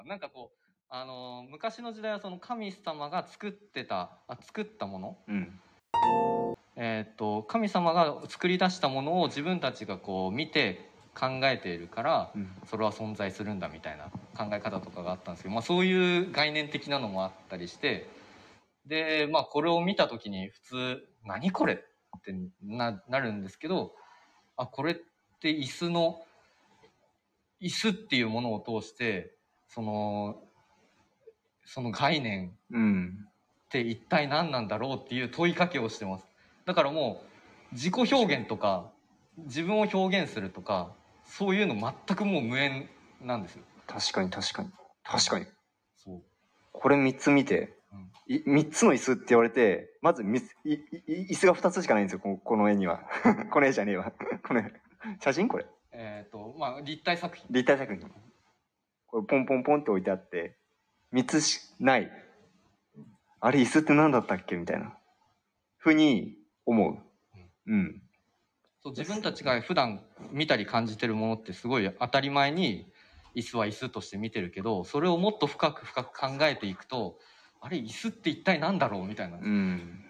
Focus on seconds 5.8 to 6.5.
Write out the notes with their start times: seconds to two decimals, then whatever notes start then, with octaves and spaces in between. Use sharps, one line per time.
5.94 A#5
6.02 C#2 C3 F3 A#3 A5